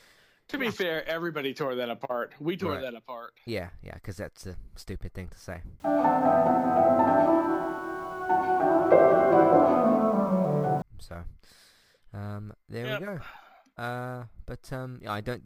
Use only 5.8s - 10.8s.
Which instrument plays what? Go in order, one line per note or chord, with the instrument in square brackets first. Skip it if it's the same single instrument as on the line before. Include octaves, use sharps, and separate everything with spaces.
[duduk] D4 [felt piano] E5 G5
[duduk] B3
[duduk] C4 [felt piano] F#5 A5
[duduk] B3 [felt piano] E5 G5
[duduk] C4 [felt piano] F#5 A5
[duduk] B3
[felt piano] E5 G5
[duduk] C4
[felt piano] A5
[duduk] D4 [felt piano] E5 G5
[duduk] D4
E4
F#4
[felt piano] F#5 A5
[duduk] D4 [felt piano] E5 G5
[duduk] E4
F#4
[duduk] G4 [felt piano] C5 E5
[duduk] F#4 [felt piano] E5 G5
[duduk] E4 [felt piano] D5 F#5
[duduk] E4
[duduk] D4 [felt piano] C5 E5
[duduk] B3
A3
A3
G3
F#3
D3
[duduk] C3 [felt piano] F#5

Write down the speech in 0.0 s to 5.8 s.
to be fair, everybody tore that apart. We tore right. that apart. Yeah, yeah, because that's a stupid thing to say.